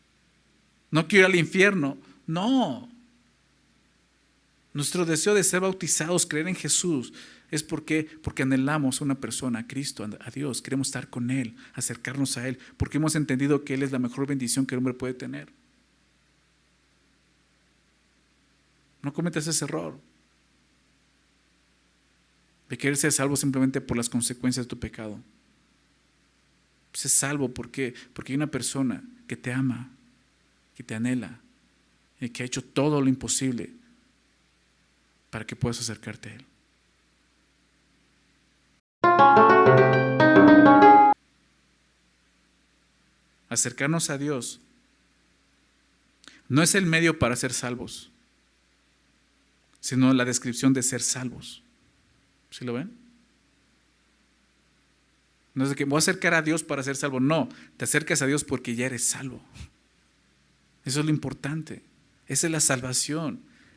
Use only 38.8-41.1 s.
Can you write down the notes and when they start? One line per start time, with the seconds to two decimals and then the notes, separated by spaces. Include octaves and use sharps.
39.04 F4
39.19 C#4
39.36 A3
39.49 F#4
39.66 C3
39.77 G4
39.93 G5
40.20 D#4
40.36 G2
40.48 D#4
40.65 C#4
40.82 G#4